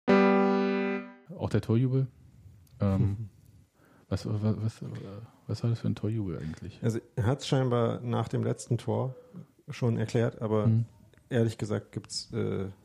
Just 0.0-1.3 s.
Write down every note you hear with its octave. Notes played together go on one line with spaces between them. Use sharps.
G3 B3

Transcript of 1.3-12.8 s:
Auch der Torjubel. Ähm, was, was, was, äh, was war das für ein Torjubel eigentlich? Also er hat es scheinbar nach dem letzten Tor schon erklärt, aber Mhm. Ehrlich gesagt gibt es äh,